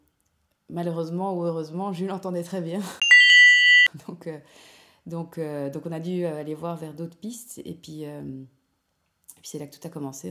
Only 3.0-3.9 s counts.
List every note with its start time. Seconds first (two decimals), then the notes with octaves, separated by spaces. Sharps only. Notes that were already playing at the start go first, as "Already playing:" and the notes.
3.02 F7
3.11 B6
3.20 G7
3.30 F#7